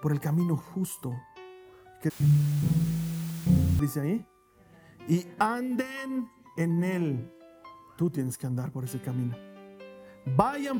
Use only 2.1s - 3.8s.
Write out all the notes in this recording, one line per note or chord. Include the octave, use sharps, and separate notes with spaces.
D3
A1 A2 E3
G1 F2 D3 F3